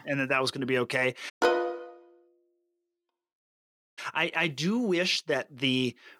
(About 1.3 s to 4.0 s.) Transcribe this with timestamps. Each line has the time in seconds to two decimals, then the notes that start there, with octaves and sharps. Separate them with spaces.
1.42 F4 B4 D#5